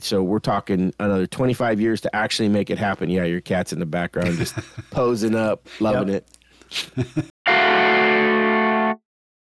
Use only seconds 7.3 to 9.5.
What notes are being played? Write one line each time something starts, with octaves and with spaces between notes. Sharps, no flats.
A3 F#4 F5